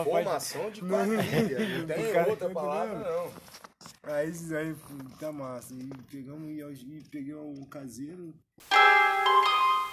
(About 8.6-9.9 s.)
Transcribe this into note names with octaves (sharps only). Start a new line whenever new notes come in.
G4 G#4 E6
C6
C6 D#6